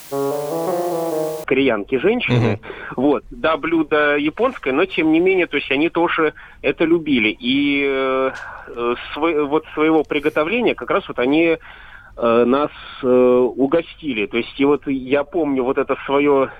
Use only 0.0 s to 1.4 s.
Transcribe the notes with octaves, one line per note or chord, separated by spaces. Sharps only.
C#3
D3
E3
F#3
F3
E3
D#3